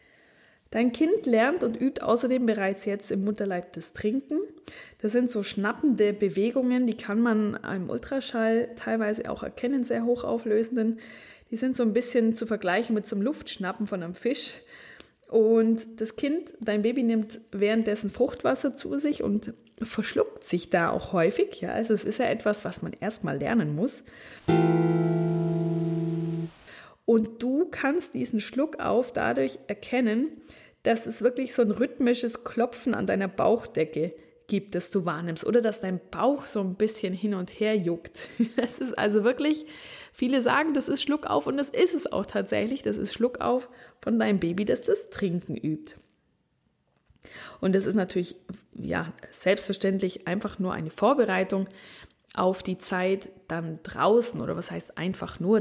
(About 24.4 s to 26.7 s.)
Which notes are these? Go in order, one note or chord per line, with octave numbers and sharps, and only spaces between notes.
E3 A3 E4 F4 G4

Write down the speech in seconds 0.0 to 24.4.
Dein Kind lernt und übt außerdem bereits jetzt im Mutterleib das Trinken. Das sind so schnappende Bewegungen, die kann man im Ultraschall teilweise auch erkennen, sehr hochauflösenden. Die sind so ein bisschen zu vergleichen mit einem Luftschnappen von einem Fisch. Und das Kind, dein Baby nimmt währenddessen Fruchtwasser zu sich und verschluckt sich da auch häufig. Ja, also es ist ja etwas, was man erstmal lernen muss.